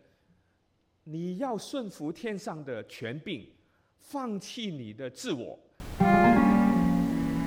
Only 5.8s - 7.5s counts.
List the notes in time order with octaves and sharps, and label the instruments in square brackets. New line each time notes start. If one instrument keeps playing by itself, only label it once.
[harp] G3 [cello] F4
[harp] G#3
A#3
[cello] G3 [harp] C#4
[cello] F3
E3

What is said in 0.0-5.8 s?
你要顺服天上的权柄，放弃你的自我，